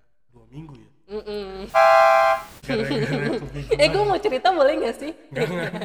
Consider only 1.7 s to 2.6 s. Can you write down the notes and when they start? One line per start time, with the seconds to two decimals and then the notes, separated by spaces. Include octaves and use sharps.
1.75 E5 G5 G#5 C6 D6 F6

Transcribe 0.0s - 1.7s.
dua minggu ya Mm-mm.